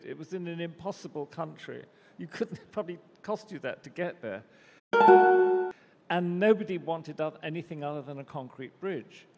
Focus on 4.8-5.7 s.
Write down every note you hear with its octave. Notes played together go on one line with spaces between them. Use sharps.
A#4
A5
F#4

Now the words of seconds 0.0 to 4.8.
It was in an impossible country. You couldn't probably cost you that to get there.